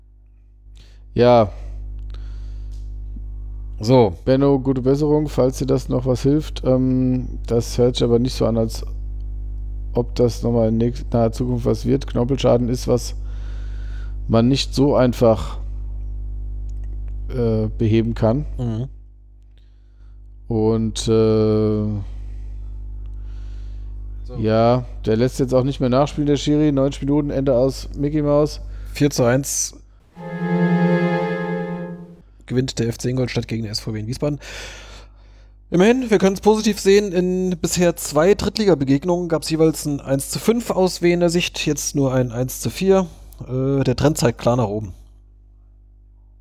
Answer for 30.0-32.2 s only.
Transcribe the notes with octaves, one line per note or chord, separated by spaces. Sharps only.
E3 F3 F4 G#4 A4 C5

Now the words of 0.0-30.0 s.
Ja. So. Benno, gute Besserung, falls dir das noch was hilft. Ähm, das hört sich aber nicht so an, als ob das nochmal in naher Zukunft was wird. Knorpelschaden ist was man nicht so einfach äh, beheben kann. Mhm. Und äh, so. ja, der lässt jetzt auch nicht mehr nachspielen, der Schiri. 90 Minuten, Ende aus Mickey Mouse. 4 zu 1